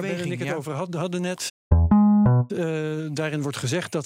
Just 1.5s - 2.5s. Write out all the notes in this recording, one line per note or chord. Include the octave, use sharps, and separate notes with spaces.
E2
G#3
B2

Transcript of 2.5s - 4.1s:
eh, daarin wordt gezegd dat